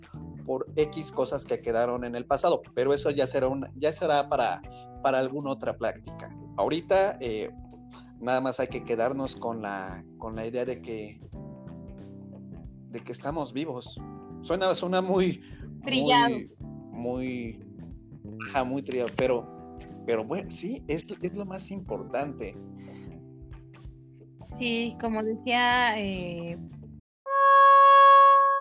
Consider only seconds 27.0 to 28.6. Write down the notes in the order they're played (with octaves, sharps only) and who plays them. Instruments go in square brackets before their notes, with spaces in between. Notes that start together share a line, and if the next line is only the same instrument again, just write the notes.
[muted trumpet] C#5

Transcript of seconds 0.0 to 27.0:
por X cosas que quedaron en el pasado, pero eso ya será, ya será para, para alguna otra práctica. Ahorita eh, nada más hay que quedarnos con la, con la idea de que, de que estamos vivos. Suena, suena muy... Trillado. Muy, muy, muy trillado, pero, pero bueno, sí, es, es lo más importante. Sí, como decía eh,